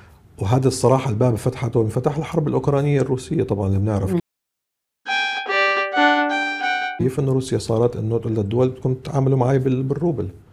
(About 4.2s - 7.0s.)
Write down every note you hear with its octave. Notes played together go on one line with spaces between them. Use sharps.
G5 G#5
G4 D5
D4 F#5
G5
F#5 G5